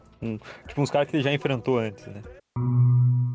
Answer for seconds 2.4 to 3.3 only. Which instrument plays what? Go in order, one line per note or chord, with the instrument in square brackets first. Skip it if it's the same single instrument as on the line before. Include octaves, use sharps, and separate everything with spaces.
[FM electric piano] B2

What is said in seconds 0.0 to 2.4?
um- Tipo, uns caras que ele já enfrentou antes, né?